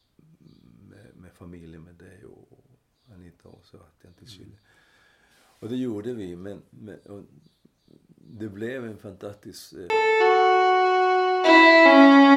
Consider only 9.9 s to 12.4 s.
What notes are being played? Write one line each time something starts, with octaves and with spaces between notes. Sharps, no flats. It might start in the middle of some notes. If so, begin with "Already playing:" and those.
Already playing: A4
F#4
E4
C#4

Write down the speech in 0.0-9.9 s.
med, med familjen, med dig och Anita och Sebastian till Chile. Mm. Och det gjorde vi. Men, men det blev en fantastisk